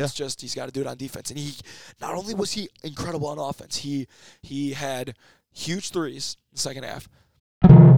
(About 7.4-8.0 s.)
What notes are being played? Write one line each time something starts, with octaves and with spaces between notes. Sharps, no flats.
F#3
C3 D#3 F3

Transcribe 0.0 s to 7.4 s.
It's just he's got to do it on defense, and he not only was he incredible on offense, he he had huge threes in the second half.